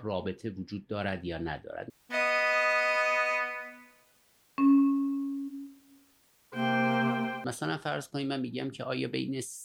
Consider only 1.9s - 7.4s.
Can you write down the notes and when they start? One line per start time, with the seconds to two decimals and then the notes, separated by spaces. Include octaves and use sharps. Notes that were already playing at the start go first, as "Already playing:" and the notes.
2.12 B3 D#5
4.58 C#4
6.55 C3 A#3 C5 G5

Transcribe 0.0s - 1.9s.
رابطه وجود دارد یا ندارد.